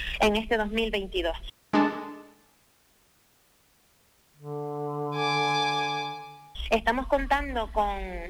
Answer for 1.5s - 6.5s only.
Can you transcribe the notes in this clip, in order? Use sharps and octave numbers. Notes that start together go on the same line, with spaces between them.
G#3 D4 A4
D3
G#5 D6